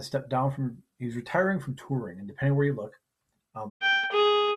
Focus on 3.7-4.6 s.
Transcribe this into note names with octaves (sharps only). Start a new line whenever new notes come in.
G5
G#4